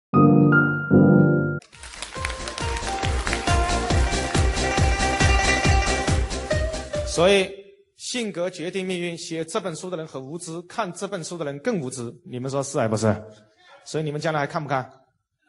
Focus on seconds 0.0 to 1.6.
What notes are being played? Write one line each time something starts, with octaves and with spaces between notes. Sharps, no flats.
G2 D3 F3 A#3 D#6
F6
G2 D3 F3 A#3